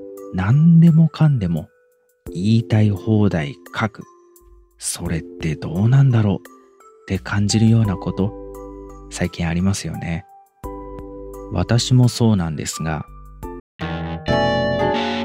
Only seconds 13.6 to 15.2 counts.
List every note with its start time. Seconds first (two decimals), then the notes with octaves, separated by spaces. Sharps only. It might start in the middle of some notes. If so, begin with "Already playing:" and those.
13.81 E2 D#3
14.28 F1 B2 E3 A3 C#4 D5
14.79 F#3 D4 G#4
14.94 A#3 C#5 F5